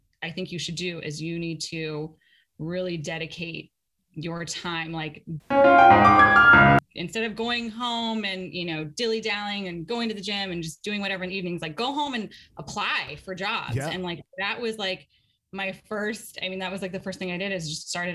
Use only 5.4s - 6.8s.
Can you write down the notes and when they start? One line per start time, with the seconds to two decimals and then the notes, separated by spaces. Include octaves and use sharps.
5.50 C#4
5.64 F4
5.78 G5
5.90 G#2
6.05 D6
6.19 G#6
6.36 F6
6.53 C#2